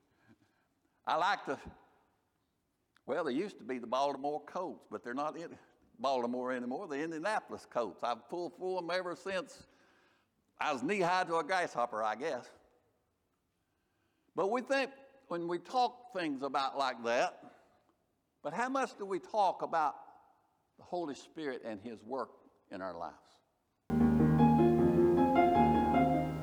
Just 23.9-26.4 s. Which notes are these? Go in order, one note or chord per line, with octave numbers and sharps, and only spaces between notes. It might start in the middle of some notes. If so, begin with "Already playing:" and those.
Already playing: D#2 G#3
D#2
D#3
A#3 G#5
F4
F2
F3
C4 G#5
F4 F5
D#2 G#5
D#3 G#5
C4 F5
D#4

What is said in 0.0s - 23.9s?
I like the, well, they used to be the Baltimore Colts, but they're not in Baltimore anymore. The Indianapolis Colts. I've pulled for them ever since I was knee high to a grasshopper, I guess. But we think when we talk things about like that, but how much do we talk about the Holy Spirit and His work in our lives?